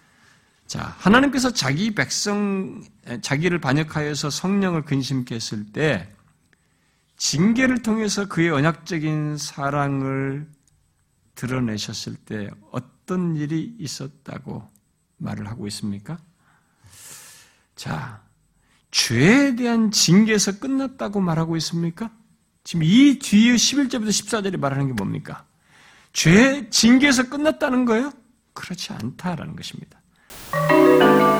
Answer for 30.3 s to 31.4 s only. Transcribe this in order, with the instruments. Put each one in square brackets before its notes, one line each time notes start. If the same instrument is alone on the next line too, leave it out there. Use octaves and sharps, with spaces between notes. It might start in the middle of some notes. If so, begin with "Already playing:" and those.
[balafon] D#3 D5
C#4 D#4 F#4 D5 D#5 B5
F4 B4
G#3 C4 A4 F5 B5 D6
E5 D6